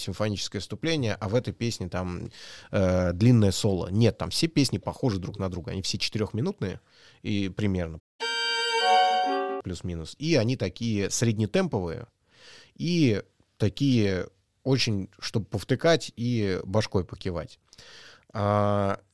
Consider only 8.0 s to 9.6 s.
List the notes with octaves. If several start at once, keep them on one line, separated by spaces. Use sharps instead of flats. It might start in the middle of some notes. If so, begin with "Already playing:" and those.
A#4 G6
C#5 F#5
C#4 G4